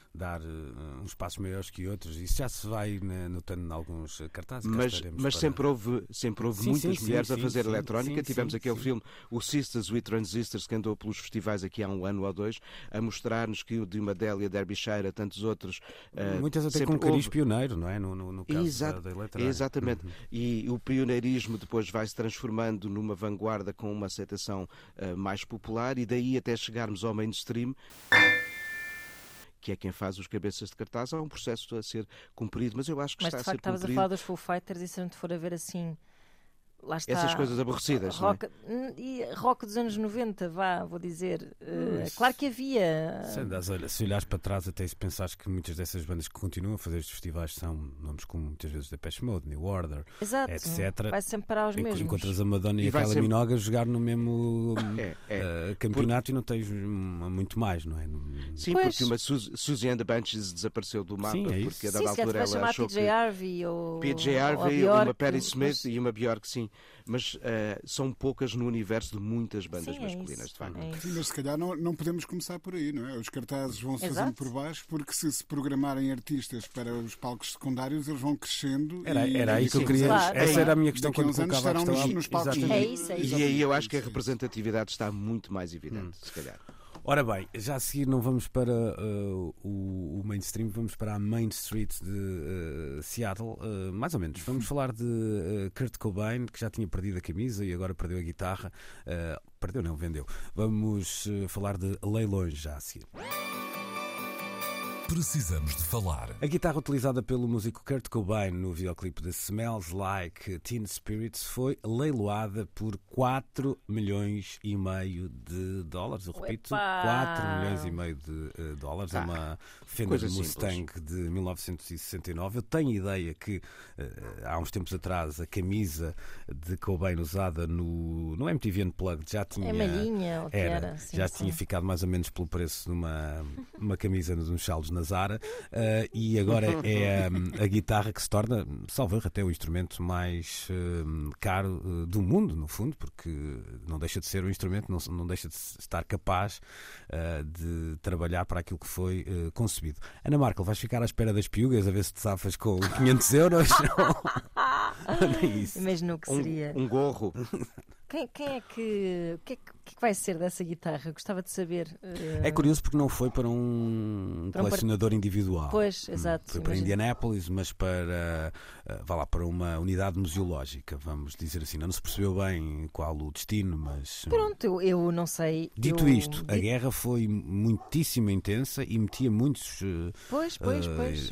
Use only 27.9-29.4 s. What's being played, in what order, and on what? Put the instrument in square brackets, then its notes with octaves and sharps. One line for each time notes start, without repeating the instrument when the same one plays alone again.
[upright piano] A6 C7 D7